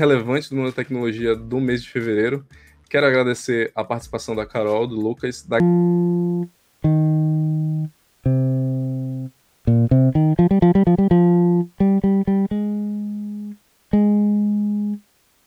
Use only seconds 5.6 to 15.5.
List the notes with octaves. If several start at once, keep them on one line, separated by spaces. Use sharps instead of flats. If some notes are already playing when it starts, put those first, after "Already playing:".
Already playing: F3
D#3
C3
A#2
C3
D#3
F3
G3
F3
G3
F3
G3
F3
G3
G3
G3
G#3
G#3